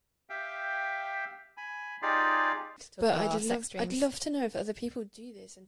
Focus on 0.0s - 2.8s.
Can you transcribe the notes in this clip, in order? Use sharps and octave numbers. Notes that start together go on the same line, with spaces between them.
G4 E5 F5 G5
G#5 B5
D#4 F4 G4 G#4 D5 F5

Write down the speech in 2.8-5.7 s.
to talk But I'd love, I'd love to know if other people do this and